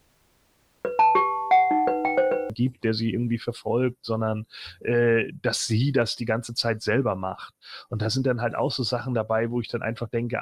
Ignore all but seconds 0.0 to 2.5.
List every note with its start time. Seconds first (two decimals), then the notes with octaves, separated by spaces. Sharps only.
0.85 B4
0.99 A5
1.15 G4
1.51 F#5
1.71 D#4
1.87 B4
2.05 G5
2.18 C5
2.31 B4